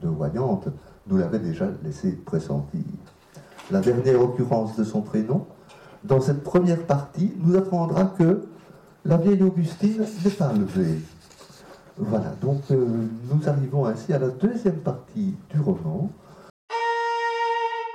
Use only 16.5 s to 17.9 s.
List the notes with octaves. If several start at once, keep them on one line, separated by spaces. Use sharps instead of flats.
A#4